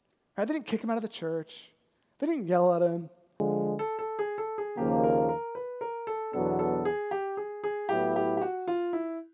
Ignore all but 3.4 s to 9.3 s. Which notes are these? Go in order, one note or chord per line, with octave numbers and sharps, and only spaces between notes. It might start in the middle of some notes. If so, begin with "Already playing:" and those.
Already playing: D3 F3 G#3
A4
A4
G#4
A4
G#4
D#2 C#3 F3 A#3 G4
A#4
A#4
B4
A#4
A4
E2 B2 F#3 B3 D4 A4
A4
G#4
G4
G#4
G#4
A2 F#3 B3 E4 G4
G4
G4
F#4
F4
E4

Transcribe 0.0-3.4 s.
Right? They didn't kick him out of the church, they didn't yell at him.